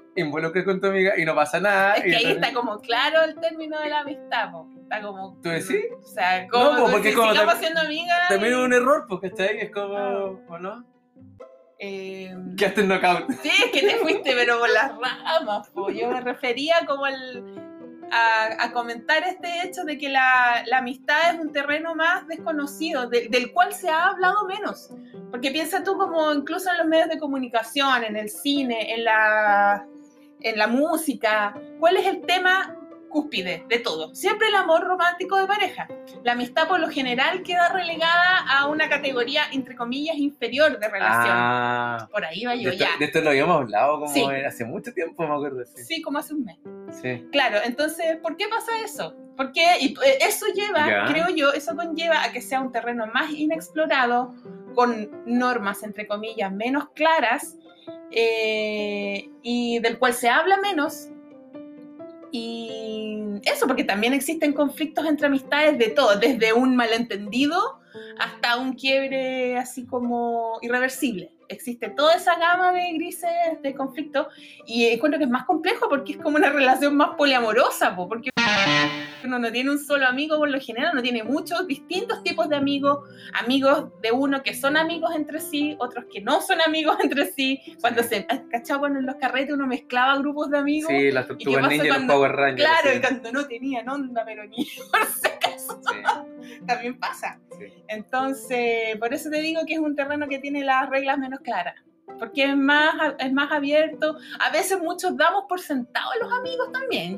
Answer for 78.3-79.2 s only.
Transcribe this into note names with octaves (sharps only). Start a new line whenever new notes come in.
A#3
G#3
G3
D3